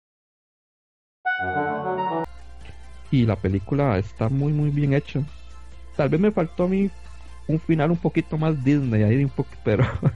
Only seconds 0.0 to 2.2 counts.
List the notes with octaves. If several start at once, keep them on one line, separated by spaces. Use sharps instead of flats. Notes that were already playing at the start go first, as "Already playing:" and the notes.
F#5
F#2
D3
A3
F#3
A#5
E3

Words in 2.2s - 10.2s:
Y la película está muy, muy bien hecha. Tal vez me faltó a mí un final un poquito más Disney ahí, un poco, pero